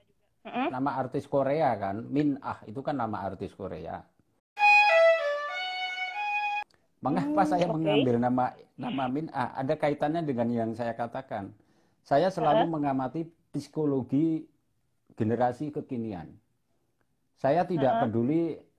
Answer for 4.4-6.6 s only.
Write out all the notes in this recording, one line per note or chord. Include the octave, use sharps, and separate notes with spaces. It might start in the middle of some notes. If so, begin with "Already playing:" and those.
G#5
E5
D5
F#5
G#5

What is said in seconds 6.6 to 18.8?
Mengapa hmm, saya okay. mengambil nama nama Min Ah? Ada kaitannya dengan yang saya katakan. Saya selalu uh mengamati psikologi generasi kekinian. Saya tidak uh peduli